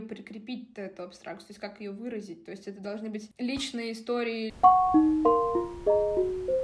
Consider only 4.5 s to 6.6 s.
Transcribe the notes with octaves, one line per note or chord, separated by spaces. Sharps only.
F#5 C#6
D#4
A#4 F5 C6
F4
G#4 D#5 A#5
F#4
C5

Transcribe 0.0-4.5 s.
прикрепить, эту абстракцию, то есть как ее выразить. То есть это должны быть личные истории